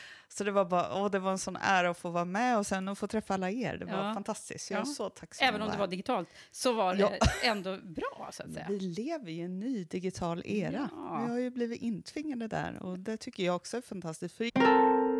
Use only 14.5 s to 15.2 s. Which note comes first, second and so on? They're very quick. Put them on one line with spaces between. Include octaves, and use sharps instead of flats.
C4 A#4 A4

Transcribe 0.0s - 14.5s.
så det var bara, åh, det var en sån ära att få vara med och sen att få träffa alla er. Det var Ja. fantastiskt. Jag är Ja. så tacksam Även om det var digitalt, så var det Ja. ändå bra, så att säga. Vi lever i en ny digital era. Ja. Vi har ju blivit intvingade där och det tycker jag också är fantastiskt, för det